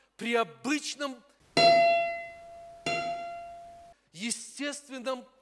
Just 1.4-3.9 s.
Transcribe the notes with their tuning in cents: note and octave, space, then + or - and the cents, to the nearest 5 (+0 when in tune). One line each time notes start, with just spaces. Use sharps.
F5 -45
F5 -25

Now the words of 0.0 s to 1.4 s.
при обычном,